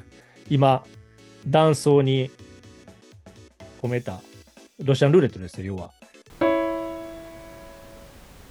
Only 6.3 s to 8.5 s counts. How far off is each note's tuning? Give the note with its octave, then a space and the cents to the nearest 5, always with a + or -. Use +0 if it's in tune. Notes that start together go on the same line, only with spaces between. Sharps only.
E4 +0 C#5 +0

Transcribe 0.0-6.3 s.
今、断層に込めた、ロシアンルーレットですよ、要は。